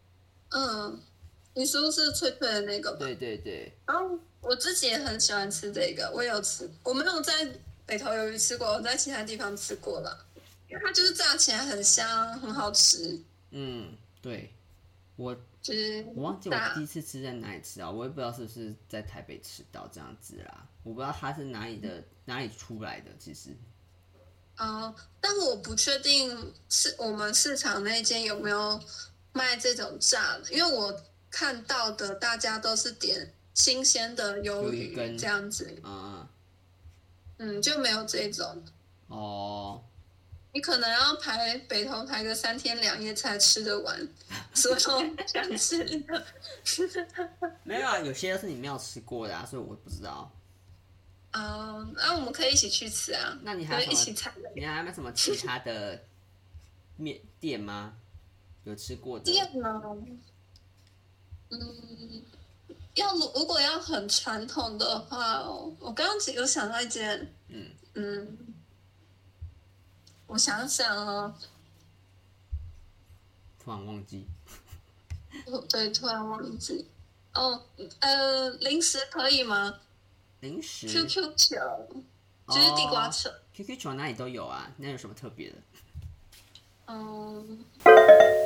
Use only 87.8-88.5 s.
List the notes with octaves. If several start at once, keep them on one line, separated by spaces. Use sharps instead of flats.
F#4 A4 C#5 F5
E5
D#5
E5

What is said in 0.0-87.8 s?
嗯，你说是脆脆的那个吧？对对对。然后我自己也很喜欢吃这个，我有吃，我没有在北投鱿鱼吃过，我在其他地方吃过了，因为它就是炸起来很香，很好吃。嗯，对。我就是我忘记我第一次吃在哪里吃啊，我也不知道是不是在台北吃到这样子啦，我不知道它是哪里的哪里出来的，其实。哦，但我不确定是我们市场那间有没有卖这种炸的，因为我看到的大家都是点新鲜的鱿鱼这样子，嗯嗯，就没有这种哦。你可能要排北投排个三天两夜才吃得完，所有想吃的。没有啊，有些是你没有吃过的啊，所以我不知道。啊、uh,，那我们可以一起去吃啊。那你还有什么？你还有没有什么其他的面店吗？有吃过的店吗？嗯，要如果要很传统的话，我刚刚只有想到一间，嗯嗯，我想想哦，突然忘记。对，突然忘记。哦，呃，零食可以吗？零食，QQ 球，就是地瓜球。Oh, QQ 球哪里都有啊，那有什么特别的？嗯，